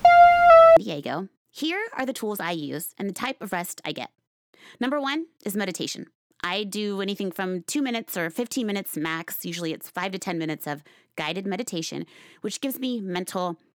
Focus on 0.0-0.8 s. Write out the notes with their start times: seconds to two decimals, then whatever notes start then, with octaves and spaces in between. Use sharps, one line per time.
0.05 F5
0.50 E5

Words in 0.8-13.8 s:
Diego, here are the tools I use and the type of rest I get. Number one is meditation. I do anything from two minutes or 15 minutes max. Usually it's five to 10 minutes of guided meditation, which gives me mental,